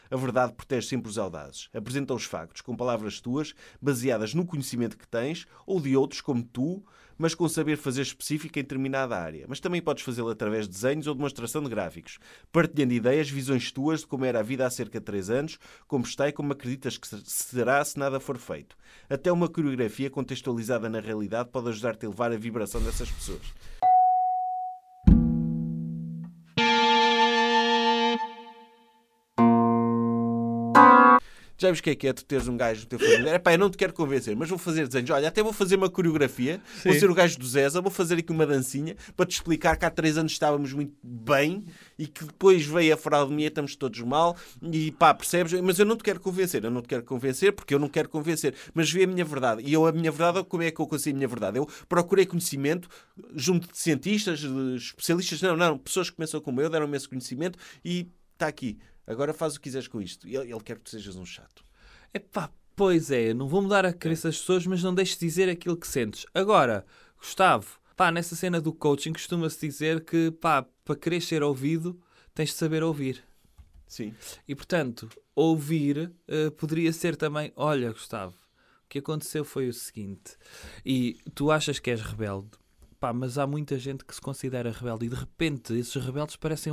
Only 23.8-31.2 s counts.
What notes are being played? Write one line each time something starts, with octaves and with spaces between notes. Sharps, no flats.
F#5
E3 A#3
A#3 A5
A#2
B3 C#4 C5 B5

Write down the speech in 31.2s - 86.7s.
Já viste o que é que é tu teres um gajo no teu familiar? Epá, eu não te quero convencer, mas vou fazer desenhos. Olha, até vou fazer uma coreografia, vou Sim. ser o gajo do Zeza, vou fazer aqui uma dancinha para te explicar que há três anos estávamos muito bem e que depois veio a fraudemia, estamos todos mal e pá, percebes? Mas eu não te quero convencer, eu não te quero convencer porque eu não quero convencer, mas vê a minha verdade. E eu, a minha verdade, como é que eu consigo a minha verdade? Eu procurei conhecimento junto de cientistas, de especialistas, não, não, pessoas que pensam como eu, deram-me esse conhecimento e está aqui. Agora faz o que quiseres com isto. E Ele, ele quer que tu sejas um chato. Epá, pois é, não vou mudar a cabeça das pessoas, mas não deixes de dizer aquilo que sentes. Agora, Gustavo, pá, nessa cena do coaching costuma-se dizer que, pá, para querer ser ouvido, tens de saber ouvir. Sim. E, portanto, ouvir eh, poderia ser também, olha, Gustavo, o que aconteceu foi o seguinte, e tu achas que és rebelde, pá, mas há muita gente que se considera rebelde e, de repente, esses rebeldes parecem